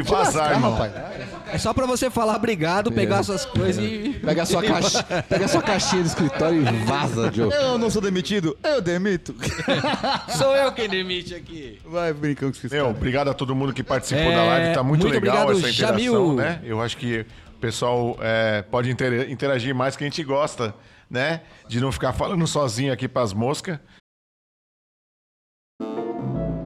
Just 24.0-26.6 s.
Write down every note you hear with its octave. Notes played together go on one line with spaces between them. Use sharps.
A2 C4 D4
F4 A#4 F5
C#2 C3 G3 B3
A1 C#5 E5
C2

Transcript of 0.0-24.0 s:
E vazar, irmão. É só pra você falar obrigado, pegar suas coisas e. Pega a sua, caixa, pega a sua caixinha do escritório e vaza, Joe. Eu não sou demitido? Eu demito. Sou eu quem demite aqui. Vai brincando com esses Meu, caras. obrigado a todo mundo que participou É, da live. Tá muito, muito legal obrigado, essa interação, Jamil. né? Eu acho que o pessoal é, pode inter- interagir mais que a gente gosta, né? De não ficar falando sozinho aqui pras moscas.